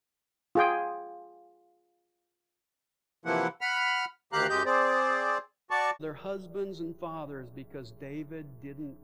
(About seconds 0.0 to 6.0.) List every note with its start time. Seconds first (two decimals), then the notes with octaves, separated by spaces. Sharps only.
0.55 F4 G#4 G5
3.25 C3 E3 F3 A#3 E4 F#5
3.61 F#5 B5 F6
4.33 D2 D#3 G4 F5 A#5 F#6
4.49 F#2 G#3 G4 D#5 G6
4.66 C4 G#4 C5 D5
5.71 F#4 D5 A5 C#6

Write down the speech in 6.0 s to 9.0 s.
their husbands and fathers because David didn't